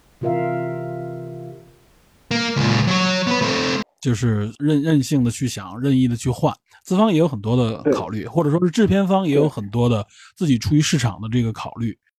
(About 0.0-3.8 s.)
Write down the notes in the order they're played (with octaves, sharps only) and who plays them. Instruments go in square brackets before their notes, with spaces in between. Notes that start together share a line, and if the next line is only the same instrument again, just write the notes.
[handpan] C3 E3 F4 A#4 E5 F5
[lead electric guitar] A#3
C#2 A#2
F#3 C#5
B3 B4
A3 C4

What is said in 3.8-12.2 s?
就是任任性的去想，任意的去换，资方也有很多的考虑，或者说是制片方也有很多的自己出于市场的这个考虑。